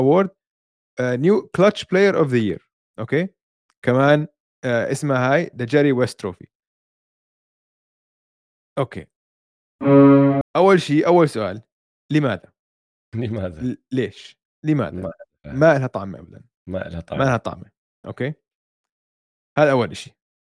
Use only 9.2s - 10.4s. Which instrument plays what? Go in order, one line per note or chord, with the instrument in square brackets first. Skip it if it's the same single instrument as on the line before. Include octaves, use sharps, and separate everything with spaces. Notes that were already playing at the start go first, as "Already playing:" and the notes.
[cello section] C#3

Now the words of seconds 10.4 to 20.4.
أول شيء أول سؤال لماذا؟ لماذا؟ ل- ليش؟ لماذا؟ ما ما لها طعم ابدا ما لها طعم ما لها طعمه okay هذا أول شيء